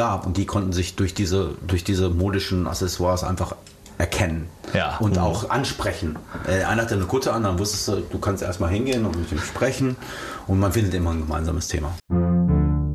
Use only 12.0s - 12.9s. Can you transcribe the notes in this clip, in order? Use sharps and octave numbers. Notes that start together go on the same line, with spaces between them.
F2 F3
D2 D3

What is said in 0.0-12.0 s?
gab und die konnten sich durch diese, durch diese modischen Accessoires einfach erkennen Ja. und auch ansprechen. Äh, einer hatte eine Kutte an, dann wusstest du, du kannst erstmal hingehen und mit ihm sprechen und man findet immer ein gemeinsames Thema.